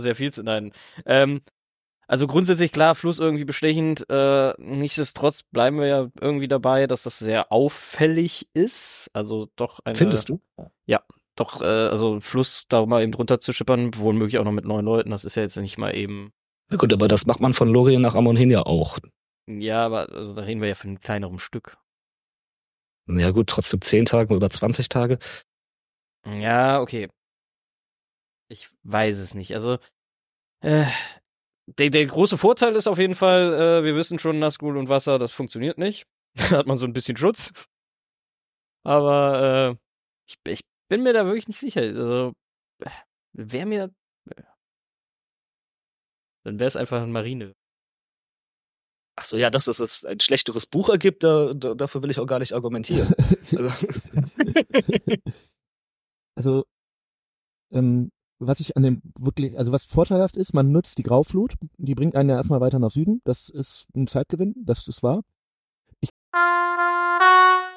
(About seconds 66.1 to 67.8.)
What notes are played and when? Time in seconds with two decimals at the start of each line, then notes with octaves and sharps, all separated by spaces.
66.34 F4
66.78 F4
67.20 F#4